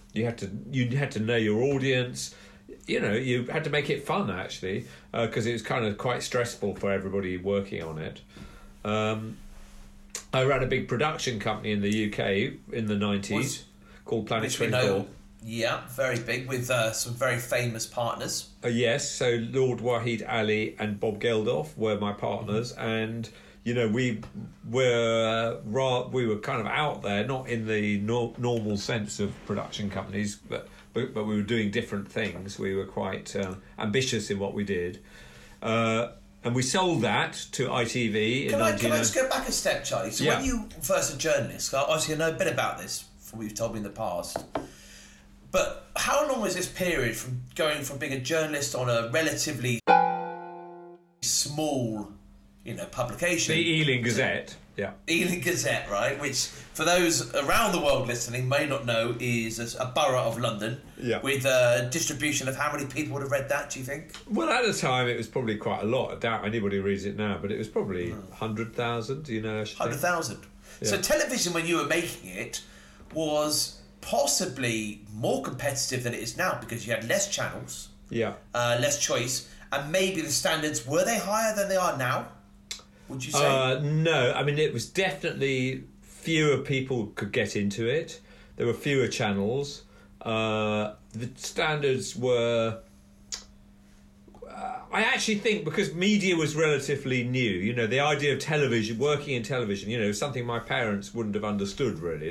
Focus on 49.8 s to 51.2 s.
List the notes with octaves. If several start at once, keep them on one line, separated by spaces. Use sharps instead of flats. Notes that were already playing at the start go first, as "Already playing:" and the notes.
F3 B4 G5 G#5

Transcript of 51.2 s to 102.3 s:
small, you know, publication? The Ealing Gazette. Yeah. Ealing Gazette, right? Which, for those around the world listening, may not know, is a, a borough of London. Yeah. With a distribution of how many people would have read that? Do you think? Well, at the time, it was probably quite a lot. I doubt anybody reads it now, but it was probably hmm. 100,000, you know. I should think. Hundred thousand. So television, when you were making it, was possibly more competitive than it is now because you had less channels, Yeah. uh, less choice, and maybe the standards were they higher than they are now? Would you say? Uh, no, I mean it was definitely fewer people could get into it. There were fewer channels. Uh, the standards were. Uh, I actually think because media was relatively new, you know, the idea of television, working in television, you know, something my parents wouldn't have understood really.